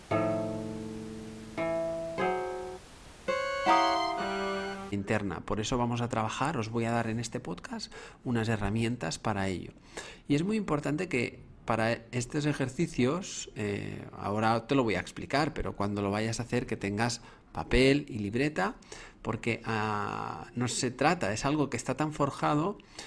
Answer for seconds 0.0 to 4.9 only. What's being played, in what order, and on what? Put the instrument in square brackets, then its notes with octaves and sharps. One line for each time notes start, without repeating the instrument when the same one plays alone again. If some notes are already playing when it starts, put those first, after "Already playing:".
[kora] A2 D#3 F3 A3
E3
F#3 G#4 C5
[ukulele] C5 [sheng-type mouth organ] C#5 F#6
[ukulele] E4 G4 F5 [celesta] F#5 A#5 D#6 [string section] C6
[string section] G3 [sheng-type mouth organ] F#6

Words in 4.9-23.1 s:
interna. Por eso vamos a trabajar, os voy a dar en este podcast unas herramientas para ello. Y es muy importante que para estos ejercicios, eh, ahora te lo voy a explicar, pero cuando lo vayas a hacer que tengas papel y libreta, porque ah, no se trata, es algo que está tan forjado